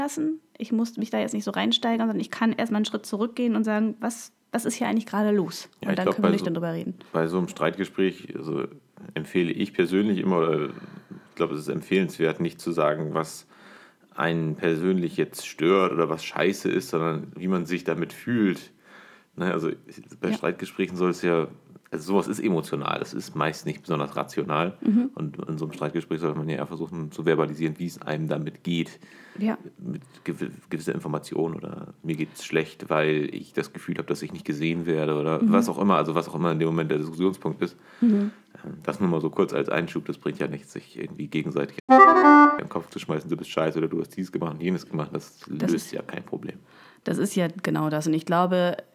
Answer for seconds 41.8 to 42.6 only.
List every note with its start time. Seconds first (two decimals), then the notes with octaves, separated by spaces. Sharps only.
41.90 C4
41.98 G4
42.06 E4
42.15 F#4
42.23 D4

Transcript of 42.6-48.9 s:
an den Kopf zu schmeißen, du bist scheiße oder du hast dieses gemacht und jenes gemacht, das, das löst ja kein Problem. Das ist ja genau das und ich glaube,